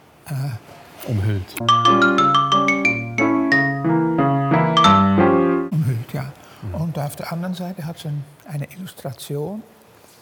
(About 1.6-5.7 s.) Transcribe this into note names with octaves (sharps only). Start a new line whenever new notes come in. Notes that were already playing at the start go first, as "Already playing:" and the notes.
Already playing: A#2
D6
G3 C#4 F4 D6
F6
C#3 E6
D6
G3 C#4 D6
C#7
A#2 D7
A3 C#4 E4 C#7
C#3 A#6
E3 A#3
C#3
E3 A#3 E4
D6
G2 E6
F3 C#4 G4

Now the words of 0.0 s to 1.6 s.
äh, umhüllt.